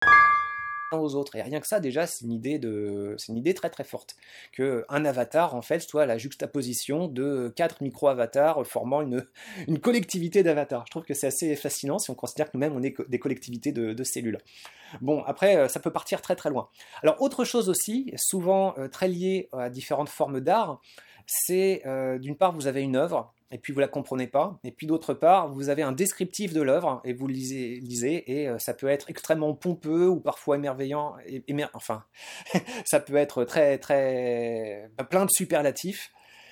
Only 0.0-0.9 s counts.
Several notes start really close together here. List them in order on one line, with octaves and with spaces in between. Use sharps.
G#6 D6 C7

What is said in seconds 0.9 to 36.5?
uns aux autres. Et rien que ça, déjà, c'est une idée de, une idée très très forte. Que un avatar, en fait, soit la juxtaposition de quatre micro-avatars formant une, collectivité d'avatars. Je trouve que c'est assez fascinant si on considère que nous-mêmes, on est des collectivités de, cellules. Bon, après, euh, ça peut partir très très loin. Alors, autre chose aussi, souvent euh, très liée à différentes formes d'art, c'est euh, d'une part, vous avez une œuvre, et puis vous la comprenez pas, et puis d'autre part, vous avez un descriptif de l'œuvre, et vous lisez, lisez et ça peut être extrêmement pompeux, ou parfois émerveillant, enfin, ça peut être très, très, plein de superlatifs,